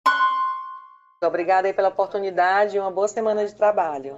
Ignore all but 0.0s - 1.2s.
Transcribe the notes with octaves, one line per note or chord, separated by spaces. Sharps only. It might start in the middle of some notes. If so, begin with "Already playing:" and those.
C6 C#6 F#6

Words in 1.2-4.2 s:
Obrigada aí pela oportunidade e uma boa semana de trabalho.